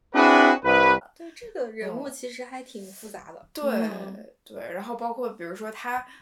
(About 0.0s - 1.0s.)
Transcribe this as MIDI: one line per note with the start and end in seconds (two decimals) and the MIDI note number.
0.15 0.52 60
0.15 0.52 62
0.15 0.52 64
0.15 0.52 66
0.15 0.52 68
0.15 0.52 71
0.64 0.93 36
0.64 0.93 71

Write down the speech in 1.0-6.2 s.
对这个人物其实还挺复杂的。对对，然后包括比如说他